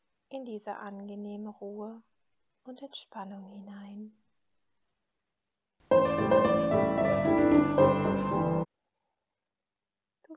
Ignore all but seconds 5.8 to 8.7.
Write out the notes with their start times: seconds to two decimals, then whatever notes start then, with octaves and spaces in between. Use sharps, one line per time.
5.91 A1 C5
6.05 D5
6.18 A2 G3 D5
6.31 C5
6.45 A1 D5
6.71 A2 G3 E5
6.98 G1 E5
7.05 D5
7.12 E5
7.24 G2 D3 G3 E4
7.38 D4
7.51 G1 D4
7.78 G2 D3 G3 C5
8.05 G1
8.31 G2 E3 G3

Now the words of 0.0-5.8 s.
in diese angenehme Ruhe und Entspannung hinein.